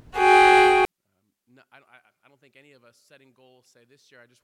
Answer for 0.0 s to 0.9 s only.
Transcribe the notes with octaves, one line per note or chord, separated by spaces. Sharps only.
F#4 G#4 G5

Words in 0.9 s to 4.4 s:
no, I, I, don't think any of us setting goals say this year I just